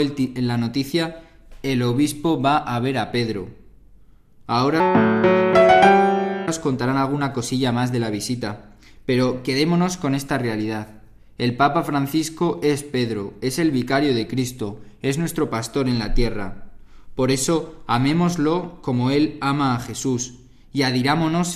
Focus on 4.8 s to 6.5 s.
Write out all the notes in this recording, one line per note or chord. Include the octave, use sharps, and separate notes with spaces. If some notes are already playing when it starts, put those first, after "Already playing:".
Already playing: F#3 A5
A2
F#3
F#3 E5
F#5
G3 G5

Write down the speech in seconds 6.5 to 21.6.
os contarán alguna cosilla más de la visita, pero quedémonos con esta realidad. El Papa Francisco es Pedro, es el vicario de Cristo, es nuestro pastor en la tierra. Por eso, amémoslo como Él ama a Jesús, y adirámonos